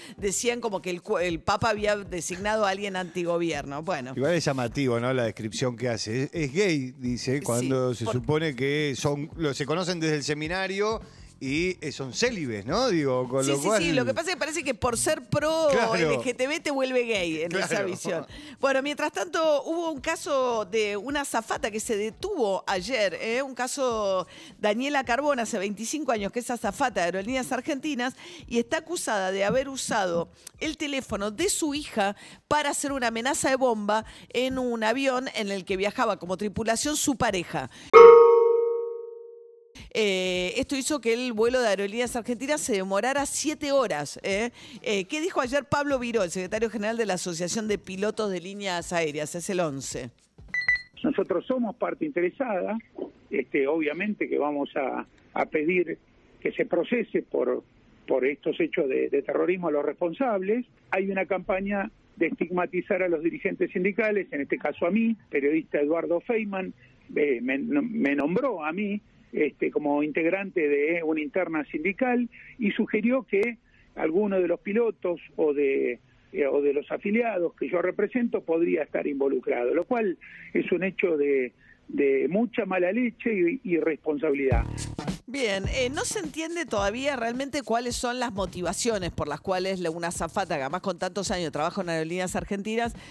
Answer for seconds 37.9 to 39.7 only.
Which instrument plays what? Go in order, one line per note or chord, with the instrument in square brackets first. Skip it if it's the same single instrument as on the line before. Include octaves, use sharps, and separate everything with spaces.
[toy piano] G4 A4 A#4 A#5 C#6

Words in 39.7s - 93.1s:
Eh, esto hizo que el vuelo de Aerolíneas Argentinas se demorara siete horas. ¿eh? Eh, ¿Qué dijo ayer Pablo Viró, el secretario general de la Asociación de Pilotos de Líneas Aéreas? Es el 11. Nosotros somos parte interesada, este, obviamente que vamos a, pedir que se procese por, estos hechos de, terrorismo a los responsables. Hay una campaña de estigmatizar a los dirigentes sindicales, en este caso a mí, periodista Eduardo Feynman, eh, me nombró a mí este, como integrante de una interna sindical y sugirió que alguno de los pilotos o de eh, o de los afiliados que yo represento podría estar involucrado, lo cual es un hecho de, de mucha mala leche y, y responsabilidad. Bien, eh, no se entiende todavía realmente cuáles son las motivaciones por las cuales una azafata, que además con tantos años trabaja en Aerolíneas Argentinas,